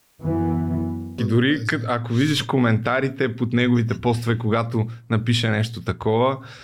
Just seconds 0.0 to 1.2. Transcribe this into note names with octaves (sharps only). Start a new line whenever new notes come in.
F#2 E3 B3